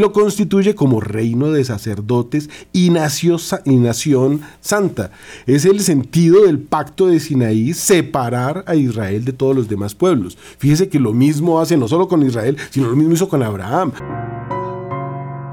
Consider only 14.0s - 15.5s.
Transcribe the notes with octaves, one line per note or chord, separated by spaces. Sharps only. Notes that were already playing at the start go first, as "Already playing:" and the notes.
Already playing: C#2 F#3
A#2
F#3 B5
C#3 C6